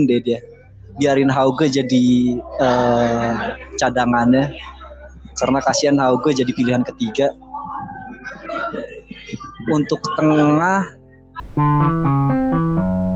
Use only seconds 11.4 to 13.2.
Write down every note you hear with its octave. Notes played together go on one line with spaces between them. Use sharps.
D3
E3
C#3
C4
E3
F#2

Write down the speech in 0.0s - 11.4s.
deh dia. Biarin Hauge jadi uh, cadangannya. Karena kasihan Hauge jadi pilihan ketiga. Untuk tengah